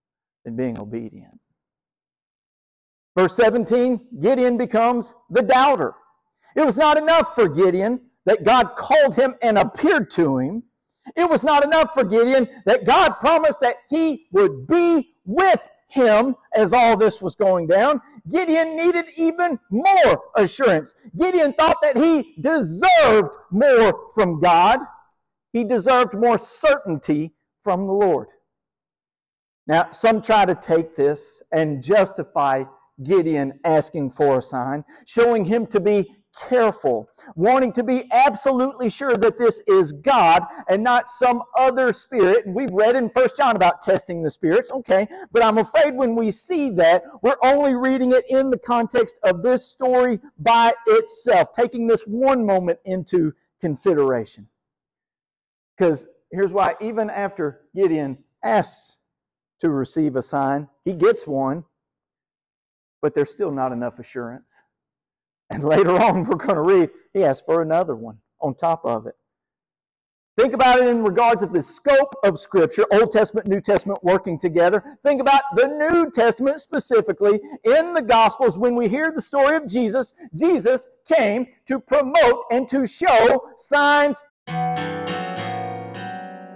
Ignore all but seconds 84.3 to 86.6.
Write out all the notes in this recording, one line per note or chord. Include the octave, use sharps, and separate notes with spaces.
E2 B3
E2 G2 E3 G3 A4
F3 F#3 A3 C4 C#4 F4
A2 F3 A#3 B3
F#3 G3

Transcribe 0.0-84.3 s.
than being obedient. Verse 17 Gideon becomes the doubter. It was not enough for Gideon that God called him and appeared to him. It was not enough for Gideon that God promised that he would be with him as all this was going down. Gideon needed even more assurance. Gideon thought that he deserved more from God. He deserved more certainty from the Lord. Now, some try to take this and justify Gideon asking for a sign, showing him to be careful, wanting to be absolutely sure that this is God and not some other spirit. And we've read in First John about testing the spirits, okay, but I'm afraid when we see that, we're only reading it in the context of this story by itself, taking this one moment into consideration. Because here's why, even after Gideon asks to receive a sign, he gets one, but there's still not enough assurance. And later on, we're going to read, he asks for another one on top of it. Think about it in regards of the scope of Scripture, Old Testament, New Testament working together. Think about the New Testament specifically in the Gospels. When we hear the story of Jesus, Jesus came to promote and to show signs